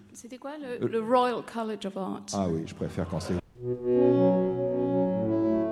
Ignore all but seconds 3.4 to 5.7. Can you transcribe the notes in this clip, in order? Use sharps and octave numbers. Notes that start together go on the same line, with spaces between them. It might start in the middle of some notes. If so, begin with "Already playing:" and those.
B2
B2
C#4
F#3
B2
B2
C#4
F#3
A2
E4
A3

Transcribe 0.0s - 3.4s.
C'était quoi le, le, Royal College of Art? Ah oui, je préfère quand c'est vous.